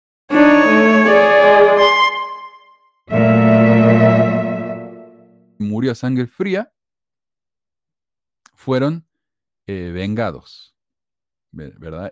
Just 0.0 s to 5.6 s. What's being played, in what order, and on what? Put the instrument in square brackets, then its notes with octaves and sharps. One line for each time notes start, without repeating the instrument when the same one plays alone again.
[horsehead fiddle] D4 D#4 [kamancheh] C#5
[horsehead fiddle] A3
G#4 D5
[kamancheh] G#3
C6
[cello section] A#2 F#3 A3 E5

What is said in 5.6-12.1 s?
murió a sangre fría fueron eh, vengados. ¿Verdad?